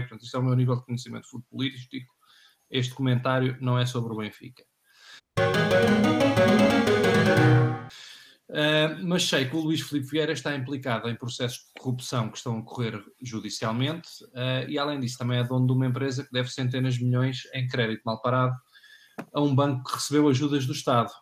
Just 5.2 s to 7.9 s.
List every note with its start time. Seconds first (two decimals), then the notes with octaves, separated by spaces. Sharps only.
5.37 D#3 F#3
5.54 E3 G#3
5.71 F#3 A#3
5.82 A#3
5.87 G#3 B3
6.04 B3 D#4
6.20 C#4 E4
6.37 F#3 A#3
6.48 G#3 B3
6.59 C#4 E4
6.70 A#3 C#4
6.87 G#3 B3
7.04 F#3 A#3
7.14 E3 G#3
7.26 D#3 F#3
7.37 B2 D#3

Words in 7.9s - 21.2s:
Uh, mas sei que o Luís Filipe Vieira está implicado em processos de corrupção que estão a ocorrer judicialmente uh, e, além disso, também é dono de uma empresa que deve centenas de milhões em crédito mal parado a um banco que recebeu ajudas do Estado.